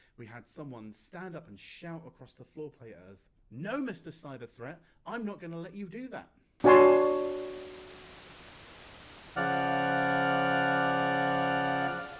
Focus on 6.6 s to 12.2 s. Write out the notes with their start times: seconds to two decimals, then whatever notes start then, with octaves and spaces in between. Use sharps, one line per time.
6.64 D4 F#4 C#5 G#5 A5 C6
9.36 C#3 F3 D5 F#5 F6